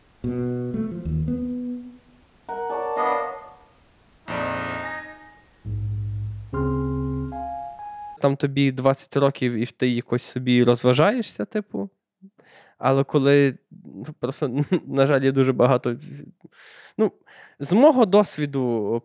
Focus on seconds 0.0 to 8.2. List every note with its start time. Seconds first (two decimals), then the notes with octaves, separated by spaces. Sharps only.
0.24 B2
0.74 A3
0.91 F3
1.05 D#2
1.28 B3
2.49 A#4 F#5
2.70 C#5 D5 A5
2.97 B3 D4 D#5 F5
4.28 A#1 F2 D#4 D5
4.83 G#5 A#6
5.65 A#1 G#2
6.53 D2 C#3 C4 G#4 C6 F6
7.32 F5 G#5
7.79 G#5